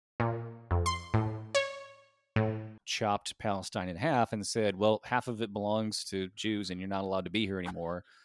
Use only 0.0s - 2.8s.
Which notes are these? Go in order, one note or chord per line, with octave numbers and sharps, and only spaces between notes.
A#2
F2
C6
A2
C#5
A2